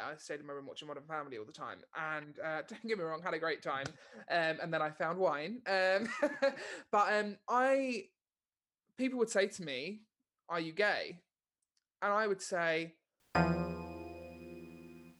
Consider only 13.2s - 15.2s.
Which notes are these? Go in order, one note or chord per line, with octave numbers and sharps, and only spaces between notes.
E2 F3 D#7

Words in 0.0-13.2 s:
I stayed in my room watching Modern Family all the time, and uh, don't get me wrong, had a great time. Um, and then I found wine. Um, but um, I, people would say to me, "Are you gay?" And I would say,